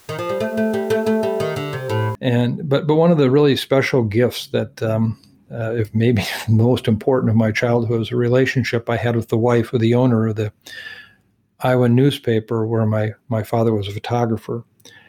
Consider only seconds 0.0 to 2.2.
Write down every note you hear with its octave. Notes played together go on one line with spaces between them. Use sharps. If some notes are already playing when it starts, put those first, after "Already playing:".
D#3
F3
G3
A3
A3
G3
A3
A3
G3
D#3
D3
C3
A2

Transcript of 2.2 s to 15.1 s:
And but but one of the really special gifts that, um, uh, if maybe the most important of my childhood, was a relationship I had with the wife of the owner of the Iowa newspaper where my, my father was a photographer.